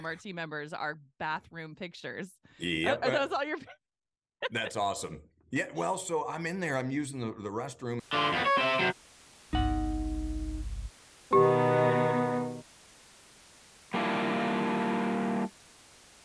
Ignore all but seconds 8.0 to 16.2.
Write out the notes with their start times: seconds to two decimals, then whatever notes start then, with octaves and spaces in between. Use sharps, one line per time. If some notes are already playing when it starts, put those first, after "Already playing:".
8.13 D3 F4
8.32 F2 B3
8.46 C#5
8.58 C4 E5
8.79 C3 F#3
9.53 G1 C2 D#4 F#5
11.33 B2 D#3 B3 D#4 G4
13.94 G3 A#3 D4 E4 F4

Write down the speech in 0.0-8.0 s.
our team members, are bathroom pictures. Yeah, that's all your. that's awesome. Yeah, well, so I'm in there. I'm using the, the restroom,